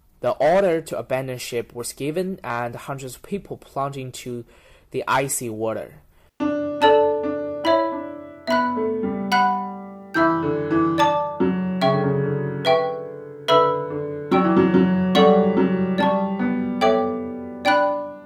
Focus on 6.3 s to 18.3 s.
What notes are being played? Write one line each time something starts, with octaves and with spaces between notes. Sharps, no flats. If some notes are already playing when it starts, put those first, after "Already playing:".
D4
D4 A4 D5 A5
D4
E4 C#5 E5 B5
D4
B3 E5 B5 F#6
A3
G3
F#5 B5 F#6
E3 E5 B5 E6 G6
D3
E3
D5 A5 D6
F#3
C#3 E5 G5 C#6
D3
C#3
D3
B4 E5 G5 C#6
D3 B4 E5 B5 E6
D3
F#3 D5 G5 C#6 E6
E3
F#3
F#3
G3 A4 D5 F#5 C#6
F#3
G3 D5 A5 C#6
B3
B3 A4 C#5 E5 G5 D6
D4 D5 G5 B5 F#6